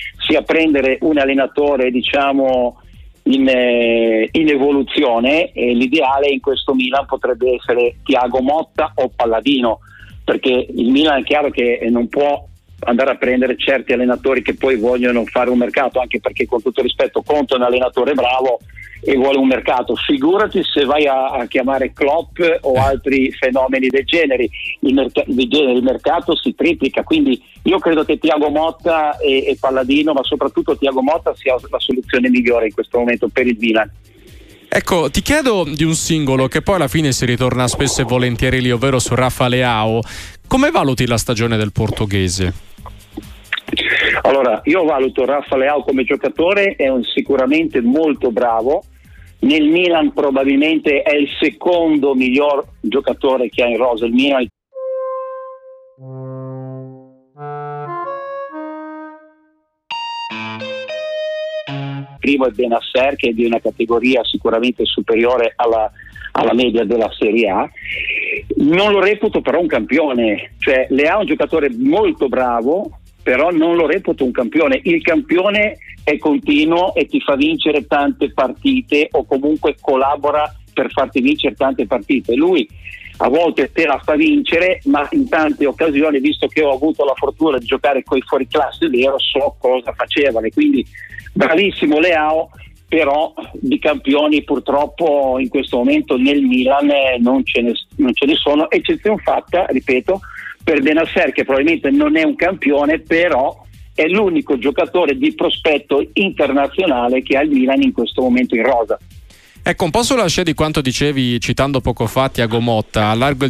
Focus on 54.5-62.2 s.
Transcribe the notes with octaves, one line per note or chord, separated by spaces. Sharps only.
C5
C3
D3
F4
C#5
D#4
A#5
A2
C5
D#5
C#3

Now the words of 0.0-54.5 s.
sia prendere un allenatore, diciamo, in, eh, in, evoluzione e l'ideale in questo Milan potrebbe essere Tiago Motta o Palladino perché il Milan è chiaro che non può andare a prendere certi allenatori che poi vogliono fare un mercato anche perché con tutto rispetto Conte è un allenatore bravo e vuole un mercato. Figurati se vai a, a chiamare Klopp o altri fenomeni del genere. Il, merc- genere. il, mercato si triplica, quindi io credo che Tiago Motta e, e Palladino, ma soprattutto Tiago Motta sia la soluzione migliore in questo momento per il Milan. Ecco, ti chiedo di un singolo che poi alla fine si ritorna spesso e volentieri lì, ovvero su Rafa Leao. Come valuti la stagione del portoghese? Allora, io valuto Rafa Leao come giocatore, è un, sicuramente molto bravo, nel Milan probabilmente è il secondo miglior giocatore che ha in rosa il Milan, il